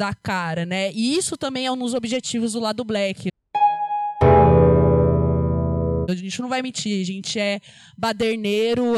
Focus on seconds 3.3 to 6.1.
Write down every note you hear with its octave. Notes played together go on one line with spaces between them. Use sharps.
G#5
E2 G2 C3 A3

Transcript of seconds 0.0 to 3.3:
da cara, né? E isso também é um dos objetivos do lado black.